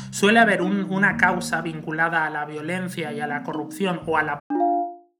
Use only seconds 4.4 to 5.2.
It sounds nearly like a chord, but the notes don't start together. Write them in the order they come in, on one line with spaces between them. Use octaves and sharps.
D4 F4 F5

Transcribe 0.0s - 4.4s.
Suele haber una causa vinculada a la violencia y a la corrupción o a la